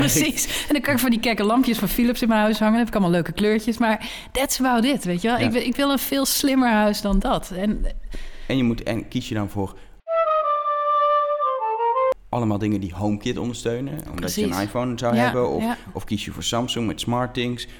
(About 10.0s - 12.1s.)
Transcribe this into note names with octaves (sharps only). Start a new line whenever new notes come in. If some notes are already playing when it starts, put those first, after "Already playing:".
E5 E6
D#5 D#6
D5 D6
C5 C6
A4 A5
A#4 A#5
C5 C6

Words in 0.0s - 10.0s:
Precies. En dan kan ik van die kekke lampjes van Philips in mijn huis hangen. Dan heb ik allemaal leuke kleurtjes. Maar that's about it, weet je wel. Ik, ik, wil een veel slimmer huis dan dat. En, en je moet en kies je dan voor